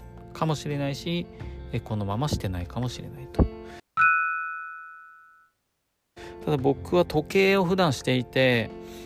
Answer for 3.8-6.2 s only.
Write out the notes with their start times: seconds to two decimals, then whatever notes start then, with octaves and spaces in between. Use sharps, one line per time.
3.97 E6 F#6 D#7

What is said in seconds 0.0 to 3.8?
かもしれないしこのまましてないかもしれないと。